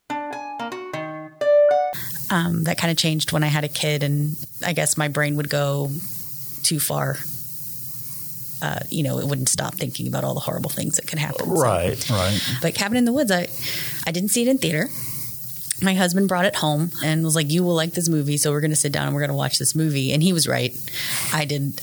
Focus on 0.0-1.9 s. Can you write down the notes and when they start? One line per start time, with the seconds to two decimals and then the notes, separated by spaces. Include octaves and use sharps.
0.10 D4
0.33 G#5
0.59 A#3
0.72 F#4
0.93 D#3
1.41 D5
1.71 F#5